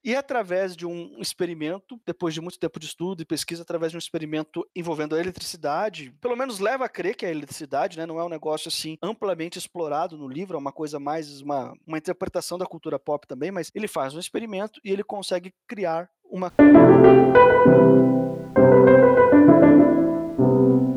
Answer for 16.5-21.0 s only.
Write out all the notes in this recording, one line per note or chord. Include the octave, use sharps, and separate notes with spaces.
D4
C3 F3 A3 E4
G4
G4
B4
B4
C3 E3 G3 C4
C3 G3 B3 C5
B4
C5
B4
B4
D4
E3 A3 C4 E4
D4
E4
C3 G3 B3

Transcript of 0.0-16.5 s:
E através de um experimento, depois de muito tempo de estudo e pesquisa, através de um experimento envolvendo a eletricidade, pelo menos leva a crer que é a eletricidade, né? Não é um negócio assim amplamente explorado no livro, é uma coisa mais uma, uma interpretação da cultura pop também, mas ele faz um experimento e ele consegue criar uma